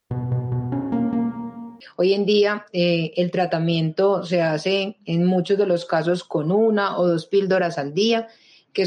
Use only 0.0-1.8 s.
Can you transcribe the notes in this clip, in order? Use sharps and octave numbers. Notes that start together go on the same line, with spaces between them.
B2
B2
B2
C#4
A#3
A#3